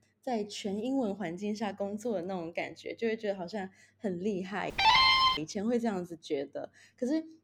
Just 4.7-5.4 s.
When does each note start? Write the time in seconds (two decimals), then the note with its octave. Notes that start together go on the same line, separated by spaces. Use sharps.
4.79 G5
4.85 A5
4.90 B5
4.96 C6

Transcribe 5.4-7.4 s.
以前会这样子觉得，可是